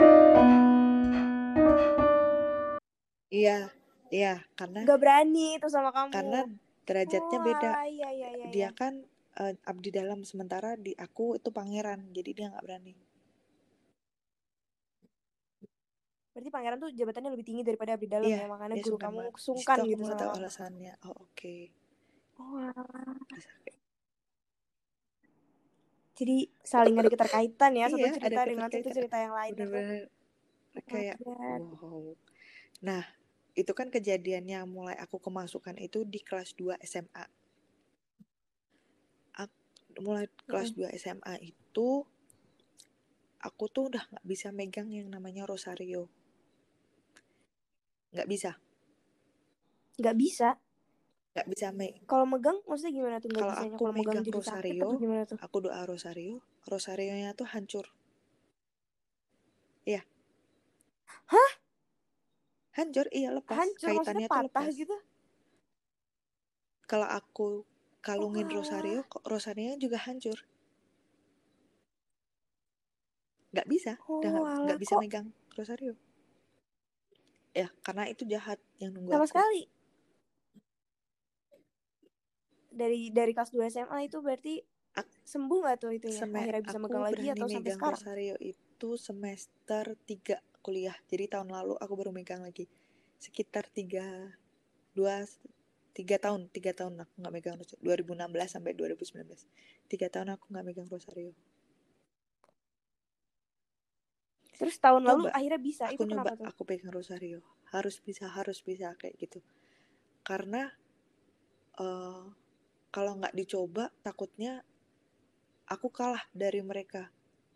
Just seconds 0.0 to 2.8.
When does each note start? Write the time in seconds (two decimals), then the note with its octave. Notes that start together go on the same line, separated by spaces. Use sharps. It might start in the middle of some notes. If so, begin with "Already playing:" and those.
Already playing: D4 D#4 F4
0.35 B3
1.56 D#4
1.65 D4
1.98 D4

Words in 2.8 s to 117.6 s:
iya iya karena nggak berani itu sama kamu. karena derajatnya oh, beda. iya, iya, iya, dia iya. kan uh, abdi dalam sementara di aku itu pangeran jadi dia nggak berani. Berarti pangeran tuh jabatannya lebih tinggi daripada abdi dalam iya, ya makanya guru kamu sungkan gitu tahu alasannya. Oh oke. Okay. oh, jadi saling ada keterkaitan ya satu iya, cerita dengan satu cerita yang lain bener-bener kayak wow. Nah itu kan kejadiannya mulai aku kemasukan itu di kelas 2 SMA mulai kelas mm. 2 SMA itu aku tuh udah nggak bisa megang yang namanya rosario. Nggak bisa. Nggak bisa? Nggak bisa me kalau megang maksudnya gimana tuh? Kalau aku kalo megang, rosario tuh? aku doa rosario rosarionya tuh hancur. Iya. Hah hancur iya lepas. Hancur, kaitannya tuh lepas. gitu? Kalau aku kalungin oh. rosario kok rosario juga hancur? Nggak bisa. Oh, udah nggak bisa kok. megang rosario. Ya karena itu jahat yang nunggu sama aku. sekali. Dari dari kelas 2 SMA itu berarti sembuh gak tuh itu ya akhirnya bisa megang lagi atau sampai sekarang? Rosario itu semester 3 kuliah. Jadi tahun lalu aku baru megang lagi. Sekitar tiga dua tiga tahun tiga tahun aku nggak megang Rosario. 2016 sampai 2019 tiga tahun aku nggak megang Rosario. Terus tahun Coba, lalu akhirnya bisa aku itu nyoba tuh? aku pegang rosario. Harus bisa harus bisa kayak gitu. Karena uh, kalau nggak dicoba takutnya aku kalah dari mereka